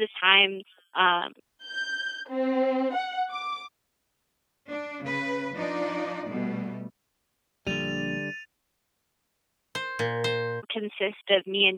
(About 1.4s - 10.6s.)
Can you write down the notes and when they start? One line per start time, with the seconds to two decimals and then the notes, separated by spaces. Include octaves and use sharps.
1.65 G6
2.29 C4
2.95 F#5
3.31 D6
4.67 D4
5.02 C#3 B4
5.55 F3 D4 D#4 D5
6.27 B2 G3 A3
7.67 A#1 D3 G3 A6 D#7 F7
9.75 C5
9.99 A#2
10.24 C5